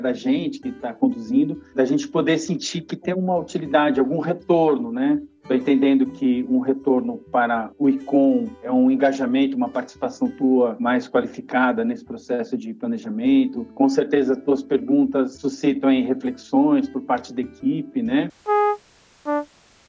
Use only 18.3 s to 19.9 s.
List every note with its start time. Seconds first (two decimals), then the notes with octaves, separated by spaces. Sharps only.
18.48 G#4
19.27 D4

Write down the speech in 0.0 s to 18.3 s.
Da gente que está conduzindo, da gente poder sentir que tem uma utilidade, algum retorno, né? Estou entendendo que um retorno para o ICOM é um engajamento, uma participação tua mais qualificada nesse processo de planejamento. Com certeza, tuas perguntas suscitam reflexões por parte da equipe, né?